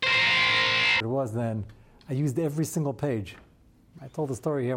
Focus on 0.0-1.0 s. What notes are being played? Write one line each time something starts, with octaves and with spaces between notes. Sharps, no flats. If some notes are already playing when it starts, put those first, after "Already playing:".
A#4 C5